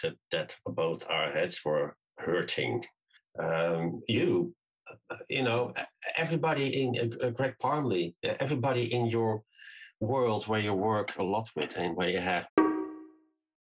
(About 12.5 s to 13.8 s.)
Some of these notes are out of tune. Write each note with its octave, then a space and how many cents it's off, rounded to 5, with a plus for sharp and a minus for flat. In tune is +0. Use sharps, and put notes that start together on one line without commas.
D#4 +20 F#4 +40